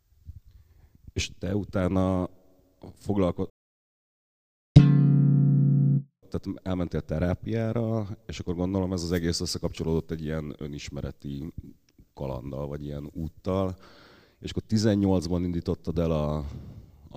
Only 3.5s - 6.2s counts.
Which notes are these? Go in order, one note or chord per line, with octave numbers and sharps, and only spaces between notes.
C#3 F3 G3 B3